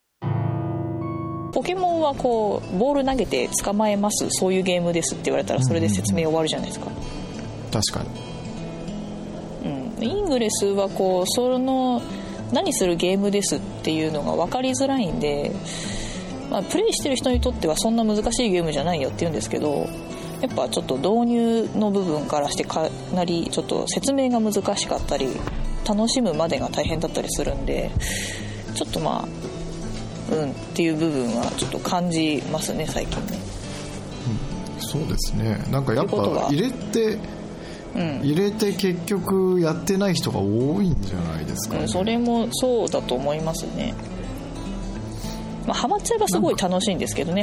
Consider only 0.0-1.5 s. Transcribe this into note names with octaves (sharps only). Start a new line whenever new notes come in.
F2 A2 C#3 E3
C#6